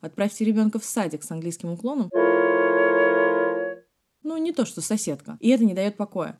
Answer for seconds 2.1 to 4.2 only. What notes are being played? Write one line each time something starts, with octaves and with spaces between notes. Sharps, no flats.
F3 A3 E4 F4 A#4 C#5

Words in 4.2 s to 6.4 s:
Ну, не то, что соседка. И это не дает покоя.